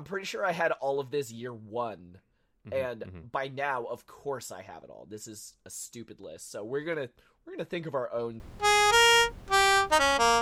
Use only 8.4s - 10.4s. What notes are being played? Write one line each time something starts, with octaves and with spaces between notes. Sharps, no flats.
G#4
A#4
G4
D#4
C#4
A#3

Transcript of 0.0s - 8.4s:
pretty sure I had all of this year 1. and by now of course I have it all. This is a stupid list. So we're going to we're to think of our own